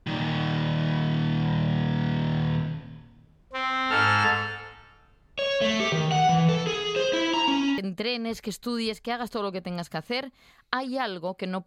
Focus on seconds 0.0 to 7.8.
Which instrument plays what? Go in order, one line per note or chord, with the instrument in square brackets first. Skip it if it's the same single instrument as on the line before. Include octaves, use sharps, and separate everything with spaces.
[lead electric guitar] A#2 D#3
[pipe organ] C4
G#2 A4 F6
[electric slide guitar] C#5
A3
G4
D#3
F#5
E3
A4
G#4
C5
E4
A#5
C#4